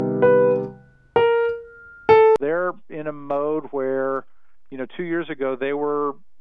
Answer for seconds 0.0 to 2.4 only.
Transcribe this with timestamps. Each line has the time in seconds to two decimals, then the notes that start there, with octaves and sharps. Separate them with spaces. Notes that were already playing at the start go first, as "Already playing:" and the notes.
Already playing: C3 D#3 G3 B3
0.22 B4
1.16 A#4
2.09 A4